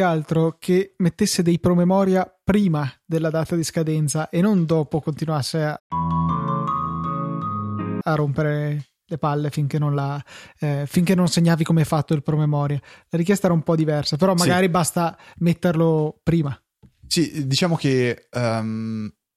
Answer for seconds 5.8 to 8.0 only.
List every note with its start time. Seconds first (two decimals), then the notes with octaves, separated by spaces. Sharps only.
5.92 E2 B5 C#6
6.11 B5 C#6
6.29 C#3 E3 A3 C#4 C6 D6
6.48 C6 D6
6.67 E2 C#6 D#6
7.04 C#3 E3 A3 C#4 C#6 D#6
7.41 G#2 C#6 D#6
7.79 F3 G#3 C4 D#4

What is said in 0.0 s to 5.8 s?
altro che mettesse dei promemoria prima della data di scadenza e non dopo continuasse a,